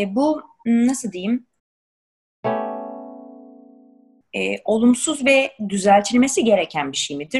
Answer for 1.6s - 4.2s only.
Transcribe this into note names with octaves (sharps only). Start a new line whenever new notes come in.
A3 B3 C#4 G4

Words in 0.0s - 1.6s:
E, bu nasıl diyeyim?